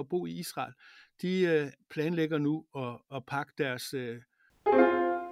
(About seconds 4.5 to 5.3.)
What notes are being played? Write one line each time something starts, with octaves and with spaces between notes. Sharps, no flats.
G#4
C4
F4